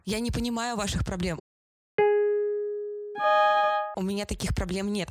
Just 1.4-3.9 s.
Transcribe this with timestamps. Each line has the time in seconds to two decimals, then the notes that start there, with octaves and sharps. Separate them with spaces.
1.98 G#4
3.18 D#5 G#5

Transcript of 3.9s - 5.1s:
У меня таких проблем нет.